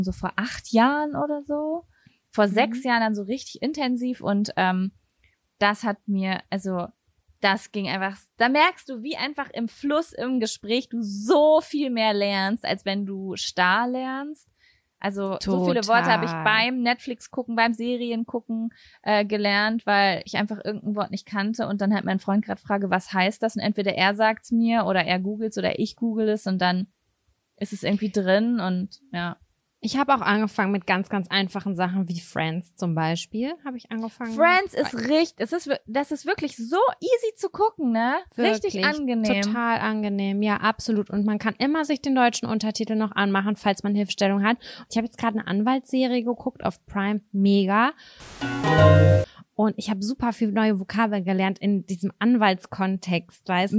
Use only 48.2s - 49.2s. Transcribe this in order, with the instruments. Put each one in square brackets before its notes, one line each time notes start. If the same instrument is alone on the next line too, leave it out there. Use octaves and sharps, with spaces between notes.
[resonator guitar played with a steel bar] B2 [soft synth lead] C#4
[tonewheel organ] D#3 [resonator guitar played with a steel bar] G#3 G4 B4
[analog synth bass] G2 [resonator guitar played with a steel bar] F4 D#5 [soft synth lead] C5